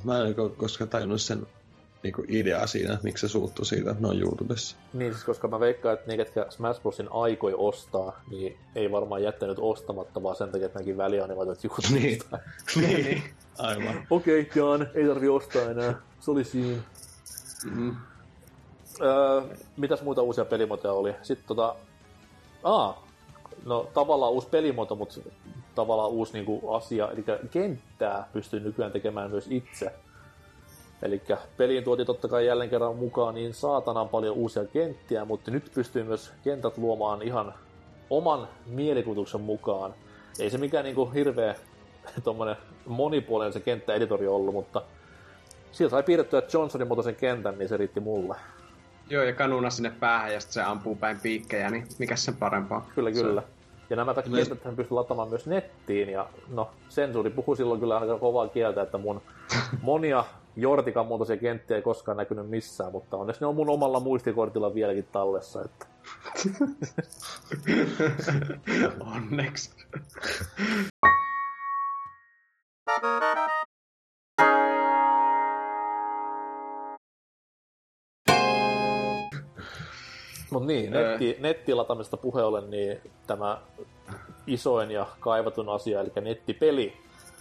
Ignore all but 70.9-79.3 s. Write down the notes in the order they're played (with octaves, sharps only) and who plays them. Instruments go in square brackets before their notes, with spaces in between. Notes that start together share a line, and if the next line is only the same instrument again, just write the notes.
[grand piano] C#6 A#6
[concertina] A4 D5 F5 A#5 D6 F6
A#3 A#4 C#5 D#6
D#4 A#4 D#5 A5 C#6 F#6
D#4 E5 G5
D#5 A#5
[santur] C#4 D#4 G#4 A#4
[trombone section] D2 C3 G#3 [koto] A#3 F#4 A#4 [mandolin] C5 [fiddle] G#5